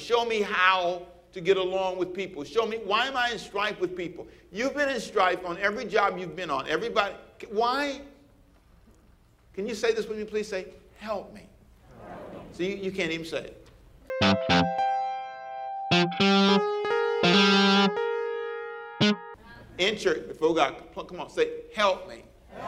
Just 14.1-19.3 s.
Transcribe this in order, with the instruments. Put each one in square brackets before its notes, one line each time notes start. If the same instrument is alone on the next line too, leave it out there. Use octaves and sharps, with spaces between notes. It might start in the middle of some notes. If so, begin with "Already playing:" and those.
Already playing: [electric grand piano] C5
[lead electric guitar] G2 [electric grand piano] E5
[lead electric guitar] F2 [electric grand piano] G5
[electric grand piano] G5
[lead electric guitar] F3
G3
[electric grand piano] G#4
G#4
A#4
[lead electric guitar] F3
[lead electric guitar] G3 [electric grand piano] G#4
[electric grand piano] G#4
G#4
A#4
[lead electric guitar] G#3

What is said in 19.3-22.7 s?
In church, before God, come on, say, help me.